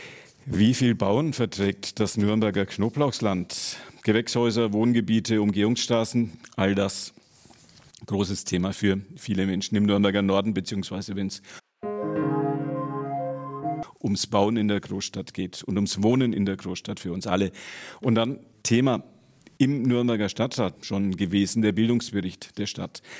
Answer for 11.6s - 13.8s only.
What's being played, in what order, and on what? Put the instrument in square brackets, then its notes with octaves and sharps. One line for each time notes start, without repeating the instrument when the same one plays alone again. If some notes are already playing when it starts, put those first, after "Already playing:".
[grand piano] G#3 [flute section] F5
[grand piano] D#3 [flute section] C5
[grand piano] D#3 [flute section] C6
[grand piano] C#3
[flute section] G#4
F5
C5
C6
G#4
F5
C5
C6
G#4
[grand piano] D#3 [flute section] F5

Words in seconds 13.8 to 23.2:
ums Bauen in der Großstadt geht und ums Wohnen in der Großstadt für uns alle. Und dann Thema im Nürnberger Stadtrat schon gewesen, der Bildungsbericht der Stadt,